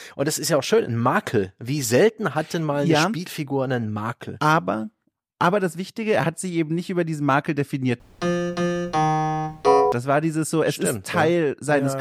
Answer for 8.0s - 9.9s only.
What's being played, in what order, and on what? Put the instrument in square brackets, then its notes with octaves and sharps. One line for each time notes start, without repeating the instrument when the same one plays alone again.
[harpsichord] F3
F3
D#3
[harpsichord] C#3 [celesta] G#4 B4 F#5 B5